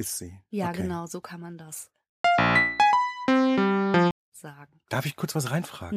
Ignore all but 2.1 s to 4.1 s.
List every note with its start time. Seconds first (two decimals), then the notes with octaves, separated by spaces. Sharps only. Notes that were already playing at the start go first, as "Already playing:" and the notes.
2.24 F5
2.38 A#1
2.55 B6
2.80 G#5
2.93 B5
3.28 C4
3.57 G3
3.94 F3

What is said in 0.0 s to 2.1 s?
ist sie. Ja, okay. genau, so kann man das